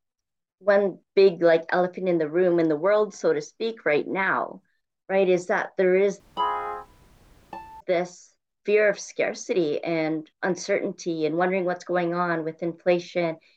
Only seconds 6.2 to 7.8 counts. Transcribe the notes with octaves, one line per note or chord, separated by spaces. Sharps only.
G#3 C4 F4 G#4 B5
A5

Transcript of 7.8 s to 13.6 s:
this fear of scarcity and uncertainty and wondering what's going on with inflation